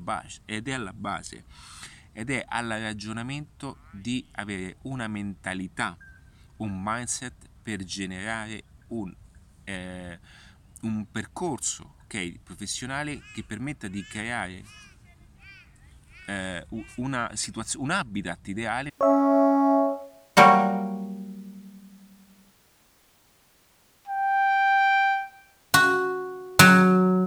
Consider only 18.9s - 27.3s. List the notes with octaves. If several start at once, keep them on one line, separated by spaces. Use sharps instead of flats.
C#4 C#5 E5
F#3 G3 A#3 F#4
G5
F#4
F#3